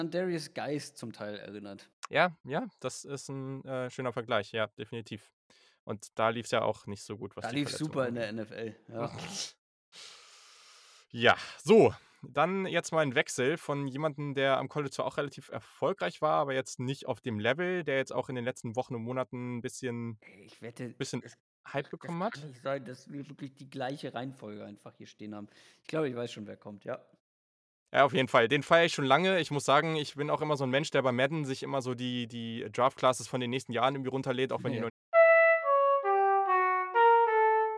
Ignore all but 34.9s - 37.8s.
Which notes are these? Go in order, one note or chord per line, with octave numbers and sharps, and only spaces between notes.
E5
C#5
G4
F#4
A#4
A4